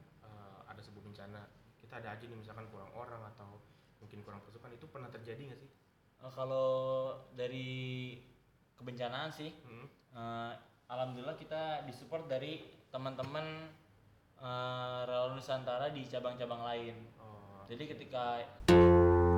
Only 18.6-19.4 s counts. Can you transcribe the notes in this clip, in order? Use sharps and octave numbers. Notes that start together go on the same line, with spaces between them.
F2 F3